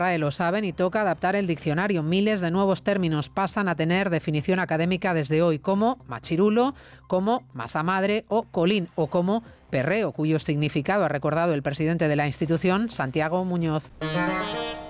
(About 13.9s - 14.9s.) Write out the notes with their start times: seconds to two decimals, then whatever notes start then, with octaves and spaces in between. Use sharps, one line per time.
14.01 D#3
14.14 F3
14.27 F#3
14.40 G#3
14.54 A#3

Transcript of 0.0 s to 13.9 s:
RAE lo saben y toca adaptar el diccionario. Miles de nuevos términos pasan a tener definición académica desde hoy, como machirulo, como masa madre o colín o como perreo, cuyo significado ha recordado el presidente de la institución, Santiago Muñoz